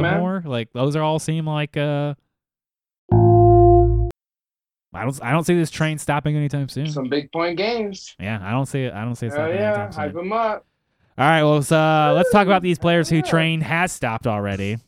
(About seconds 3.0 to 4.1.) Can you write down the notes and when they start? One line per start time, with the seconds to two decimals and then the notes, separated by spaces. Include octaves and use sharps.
3.12 A1 F4